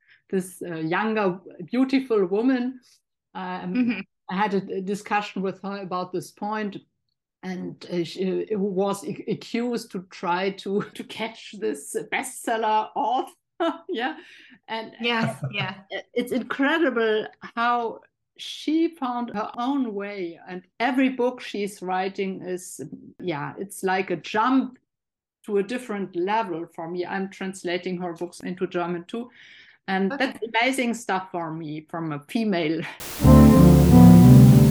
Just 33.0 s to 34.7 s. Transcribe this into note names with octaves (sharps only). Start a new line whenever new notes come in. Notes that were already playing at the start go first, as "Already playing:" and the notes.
D2 D3 A3 C4
D2 D3 F3
A2 F3 B3
D2 C3 G3